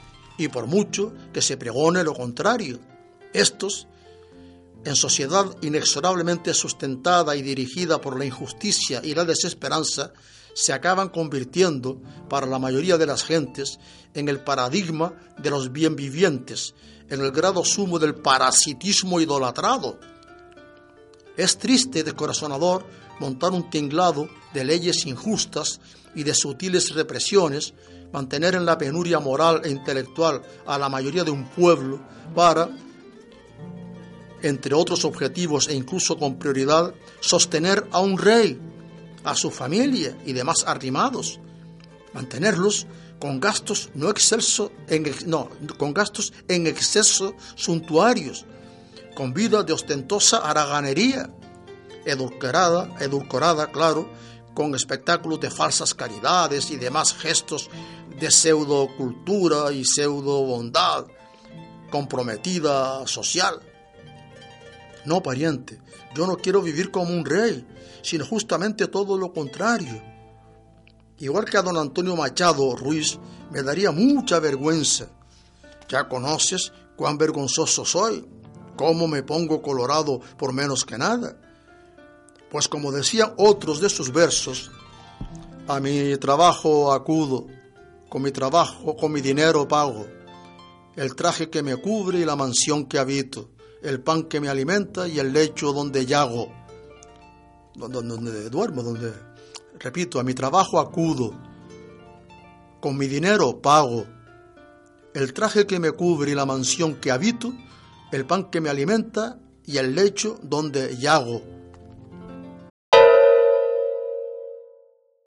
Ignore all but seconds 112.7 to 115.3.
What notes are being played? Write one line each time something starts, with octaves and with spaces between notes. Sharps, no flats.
A#4 C5 C#5 E5 A5 B5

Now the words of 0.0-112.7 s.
y por mucho que se pregone lo contrario. Estos, en sociedad inexorablemente sustentada y dirigida por la injusticia y la desesperanza, se acaban convirtiendo, para la mayoría de las gentes, en el paradigma de los bien vivientes, en el grado sumo del parasitismo idolatrado. Es triste y descorazonador montar un tinglado de leyes injustas y de sutiles represiones, mantener en la penuria moral e intelectual a la mayoría de un pueblo para, entre otros objetivos e incluso con prioridad, sostener a un rey a su familia y demás arrimados, mantenerlos con gastos no exceso en, no, con gastos en exceso suntuarios, con vida de ostentosa haraganería, edulcorada, edulcorada, claro, con espectáculos de falsas caridades y demás gestos de pseudo cultura y pseudo bondad comprometida social. No, pariente, yo no quiero vivir como un rey, sino justamente todo lo contrario. Igual que a don Antonio Machado Ruiz, me daría mucha vergüenza. Ya conoces cuán vergonzoso soy, cómo me pongo colorado por menos que nada. Pues como decían otros de sus versos, a mi trabajo acudo, con mi trabajo, con mi dinero pago, el traje que me cubre y la mansión que habito, el pan que me alimenta y el lecho donde yago. Donde, duermo, donde, repito, a mi trabajo acudo, con mi dinero pago, el traje que me cubre y la mansión que habito, el pan que me alimenta y el lecho donde yago,